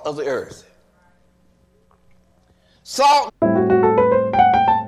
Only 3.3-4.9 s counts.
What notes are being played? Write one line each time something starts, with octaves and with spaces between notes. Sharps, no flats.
A2 G3 C4 E4
F#4
F#4
A4
B4
C5
G5
F#5
G5
A5